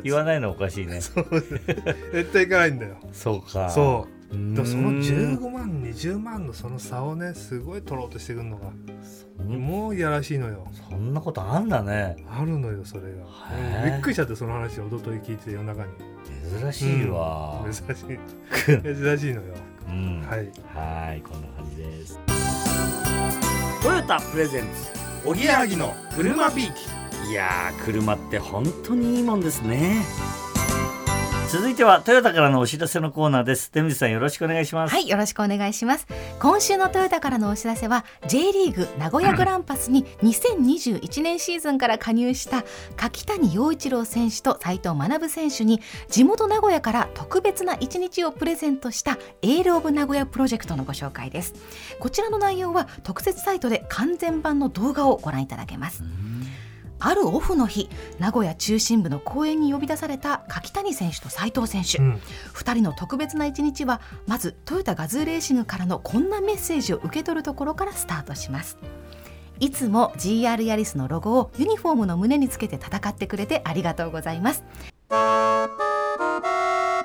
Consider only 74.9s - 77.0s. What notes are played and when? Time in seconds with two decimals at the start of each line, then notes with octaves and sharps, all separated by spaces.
75.11 A3 C#5
75.79 G#4 D5
76.19 D#4 F4 A#4
76.43 F#4 E5 F5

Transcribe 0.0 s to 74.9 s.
言わないのおかしいね。絶対行かないんだよ。そうか。そう。うでもその15万20万のその差をねすごい取ろうとしてくるのが。もういやらしいのよ。そんなことあんだね。あるのよそれへがえ。びっくりしちゃってその話を一昨日聞いて夜中に。珍しいわ、珍しい。珍しいのようん。はい。はいこんな感じです。トヨタプレゼンツおぎやはぎの車ビーキ。いやー車って本当にいいもんですね続いてはトヨタからのお知らせのコーナーです出水さんよろしくお願いしますはい、よろしくお願いします。今週のトヨタからのお知らせは、J リーグ名古屋グランパスに2021年シーズンから加入した 柿谷陽一郎選手と斉藤学選手に地元名古屋から特別な一日をプレゼントしたエールオブ名古屋プロジェクトのご紹介です。こちらの内容は特設サイトで完全版の動画をご覧いただけます。あるオフの日、名古屋中心部の公園に呼び出された柿谷選手と斉藤選手。うん。2人の特別な一日はまずトヨタガズーレーシングからのこんなメッセージを受け取るところからスタートします。いつも GR ヤリスのロゴをユニフォームの胸につけて戦ってくれてありがとうございます。